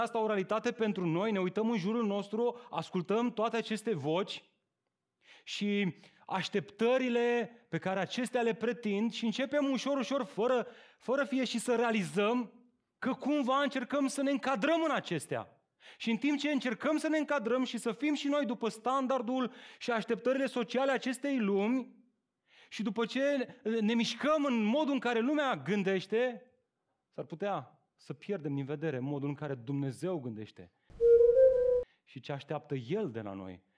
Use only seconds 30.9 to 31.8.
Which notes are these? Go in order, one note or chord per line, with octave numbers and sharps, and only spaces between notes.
A#4
B4
C5
B4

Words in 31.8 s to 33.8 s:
și ce așteaptă El de la noi,